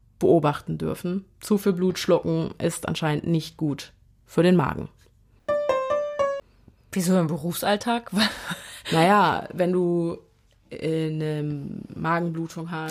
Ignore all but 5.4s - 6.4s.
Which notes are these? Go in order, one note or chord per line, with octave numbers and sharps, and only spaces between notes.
D5
C5
D5
C#5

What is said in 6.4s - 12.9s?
Wieso im Berufsalltag? naja, wenn du eine Magenblutung hast.